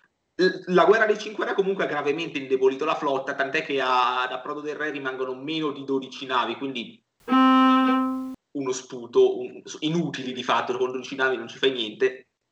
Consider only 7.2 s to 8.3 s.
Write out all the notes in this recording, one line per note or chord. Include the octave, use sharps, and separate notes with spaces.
C4